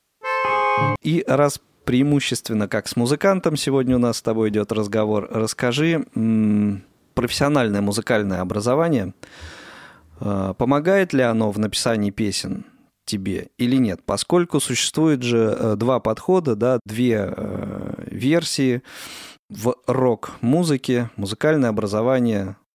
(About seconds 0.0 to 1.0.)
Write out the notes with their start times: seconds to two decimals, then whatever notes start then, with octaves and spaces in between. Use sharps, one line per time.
0.24 A4 C5
0.45 G#4 C#6
0.77 A2 D3